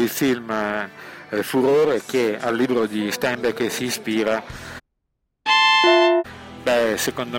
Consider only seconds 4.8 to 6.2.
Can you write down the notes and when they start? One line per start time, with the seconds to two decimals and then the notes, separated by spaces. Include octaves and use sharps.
5.46 A5 C6
5.84 F4 E5